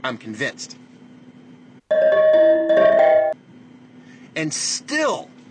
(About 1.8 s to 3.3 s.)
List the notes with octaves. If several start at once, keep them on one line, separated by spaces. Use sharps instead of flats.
C#5 D#5
C#5
G4 D#5
E4 D#5
E4
D#5
G4 C#5 E5
E5
B4 D#5 G5